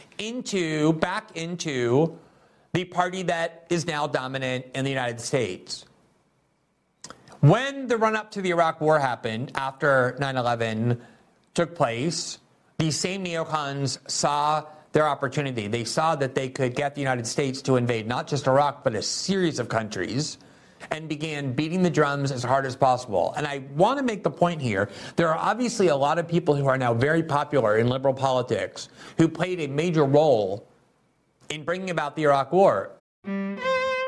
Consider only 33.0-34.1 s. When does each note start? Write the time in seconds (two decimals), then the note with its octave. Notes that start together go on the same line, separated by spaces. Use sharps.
33.25 G3
33.60 C5